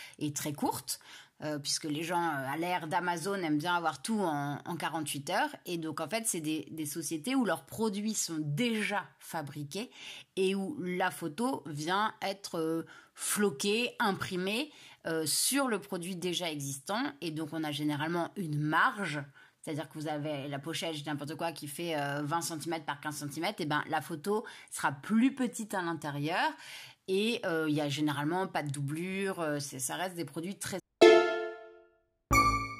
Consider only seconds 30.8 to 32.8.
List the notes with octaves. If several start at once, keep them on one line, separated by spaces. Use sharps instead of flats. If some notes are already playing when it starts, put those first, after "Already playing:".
F4 A4 E5
A1 D6 C#7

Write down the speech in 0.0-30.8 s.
est très courte. Euh, puisque les gens à l'ère d'Amazon aiment bien avoir tout en, 48 heures. Et donc en fait, c'est des, sociétés où leurs produits sont déjà fabriqués et où la photo vient être euh, floquée, imprimée euh, sur le produit déjà existant. Et donc on a généralement une marge c'est-à-dire que vous avez la pochette, n'importe quoi, qui fait 20 cm par 15 cm, et ben la photo sera plus petite à l'intérieur et euh, il y a généralement pas de doublure, euh, ça reste des produits très